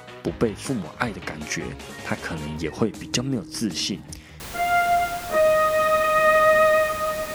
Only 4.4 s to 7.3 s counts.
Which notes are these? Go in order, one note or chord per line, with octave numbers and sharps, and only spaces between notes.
F5
D#5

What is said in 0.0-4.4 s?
不被父母爱的感觉，他可能也会比较没有自信。